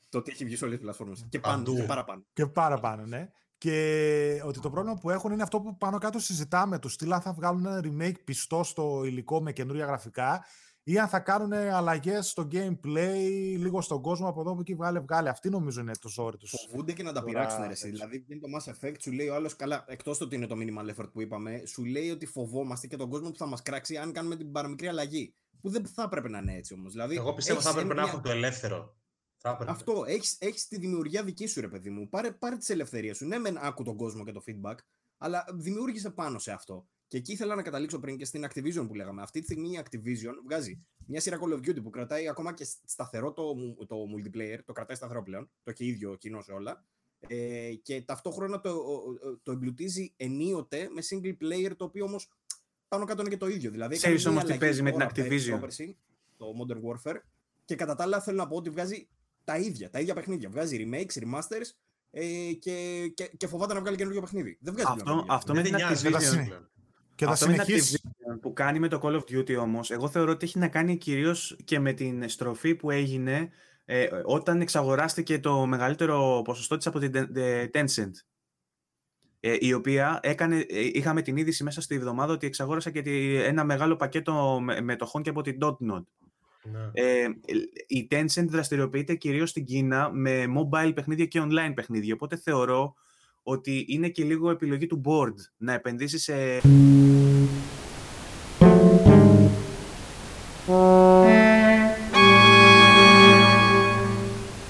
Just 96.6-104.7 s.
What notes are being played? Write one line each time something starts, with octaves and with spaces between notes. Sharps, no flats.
C#3
F3 F#3 A3
G#2 D3 G3 G#3
F#3
A3
A2 G3 G#5 C#6